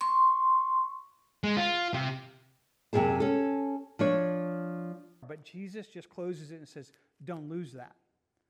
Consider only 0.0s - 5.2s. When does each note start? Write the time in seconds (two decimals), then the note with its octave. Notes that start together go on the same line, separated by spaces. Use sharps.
0.01 C6 C#6
1.44 G#3
1.57 F4
1.94 C3
2.93 F#2 C3 D#3 E3 G#4 A5
3.20 C#4 A4
3.99 F3 D4 C#5